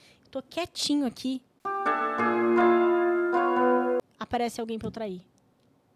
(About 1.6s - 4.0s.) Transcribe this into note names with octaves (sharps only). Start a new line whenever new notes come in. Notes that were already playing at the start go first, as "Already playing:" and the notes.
G4
D4 A4 E5 G#5
A#2 G#4
E4 F4 D#5 A5
B3 F4 B4 C#5
B3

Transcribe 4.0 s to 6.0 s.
Aparece alguém para eu trair.